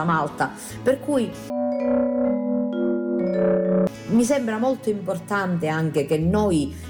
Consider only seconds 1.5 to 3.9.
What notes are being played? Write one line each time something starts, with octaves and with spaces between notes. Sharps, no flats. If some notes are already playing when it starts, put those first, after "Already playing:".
Already playing: B3 D5 F#5
C#5
B3 B4 D5
G#3
F4
F#3 C#5
D5
A4 C#5
F#3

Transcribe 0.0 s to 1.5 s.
Malta, per cui